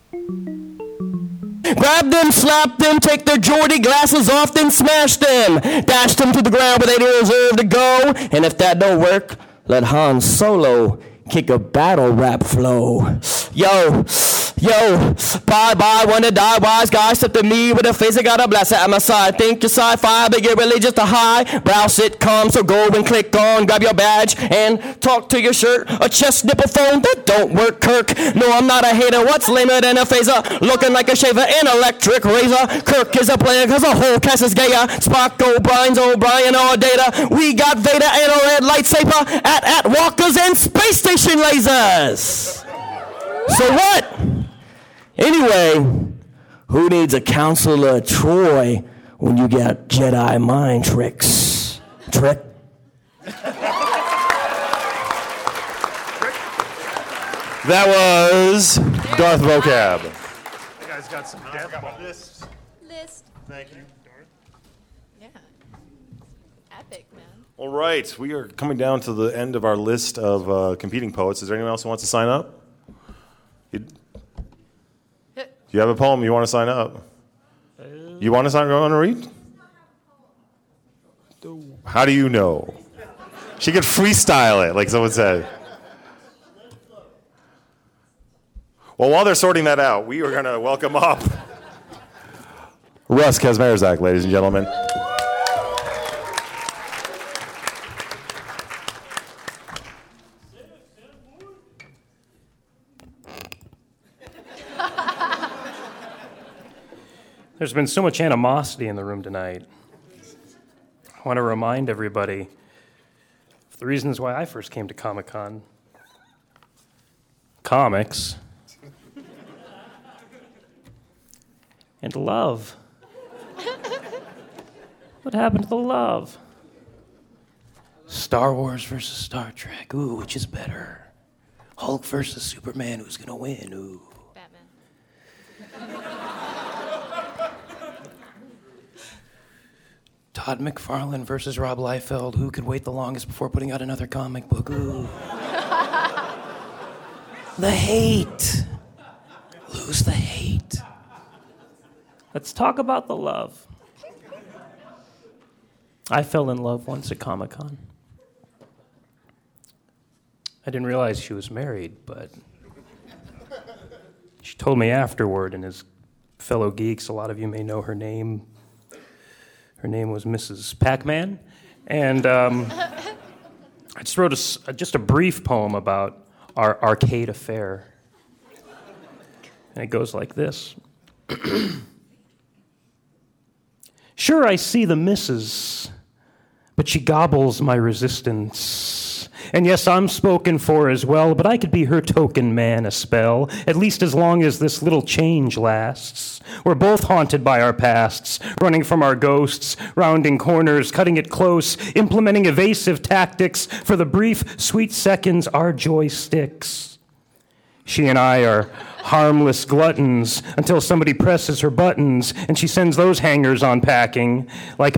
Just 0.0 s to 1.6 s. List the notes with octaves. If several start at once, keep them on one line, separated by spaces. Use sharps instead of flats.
F4
F#3
D#4
A4
F#3
F3
G#3